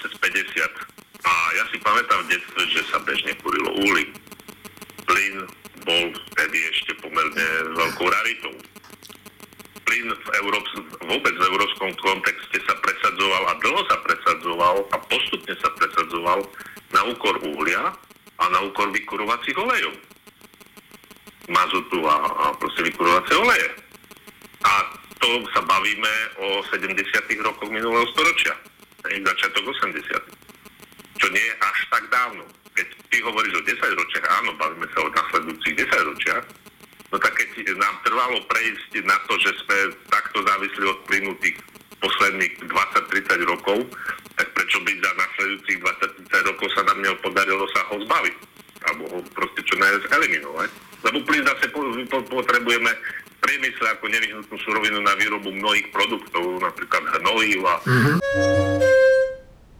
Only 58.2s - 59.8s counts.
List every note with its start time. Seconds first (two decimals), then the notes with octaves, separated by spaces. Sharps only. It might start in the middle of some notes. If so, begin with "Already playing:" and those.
Already playing: C#5
58.33 G2
58.56 G2
58.79 C5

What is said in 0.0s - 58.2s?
cez 50 a ja si pamätám v detstve, že sa bežne kurilo úly. Plyn bol vtedy ešte pomerne veľkou raritou. Plyn v Európs- vôbec v európskom kontexte sa presadzoval a dlho sa presadzoval a postupne sa presadzoval na úkor uhlia a na úkor vykurovacích olejov. Mazutu a, a proste vykurovacie oleje. A to sa bavíme o 70. rokoch minulého storočia. Začiatok 80. Čo nie je až tak dávno. Keď ty hovoríš o 10 ročiach, áno, bavíme sa o nasledujúcich 10 ročiach, no tak keď nám trvalo prejsť na to, že sme takto závisli od plynu tých posledných 20-30 rokov, tak prečo čo by za nasledujúcich 20 rokov sa nám nepodarilo sa ho zbaviť. Alebo ho proste čo najviac eliminovať. Lebo plyn zase po, po, potrebujeme priemysle ako nevyhnutnú surovinu na výrobu mnohých produktov, napríklad hnojív a mm-hmm.